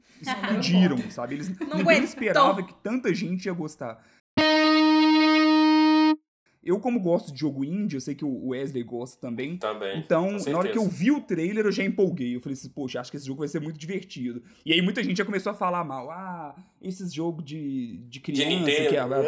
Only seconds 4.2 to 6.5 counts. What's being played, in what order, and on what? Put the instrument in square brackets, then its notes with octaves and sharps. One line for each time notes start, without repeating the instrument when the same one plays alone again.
[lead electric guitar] D#4 D#5